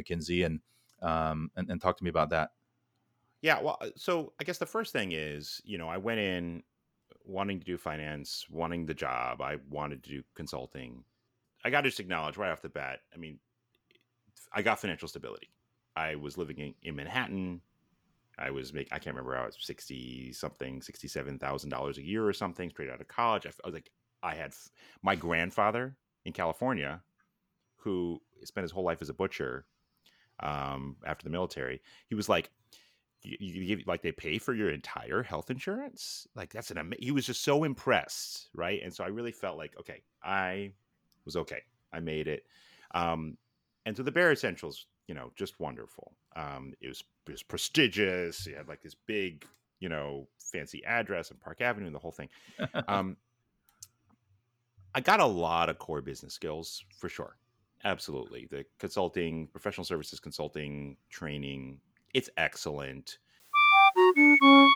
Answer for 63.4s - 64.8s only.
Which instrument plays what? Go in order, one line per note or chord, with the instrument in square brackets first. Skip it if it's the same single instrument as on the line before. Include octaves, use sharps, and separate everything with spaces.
[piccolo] D6
[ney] G5
[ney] F#4 [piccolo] A#5
[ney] D4 [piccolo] C#7
[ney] C#4 [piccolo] C#6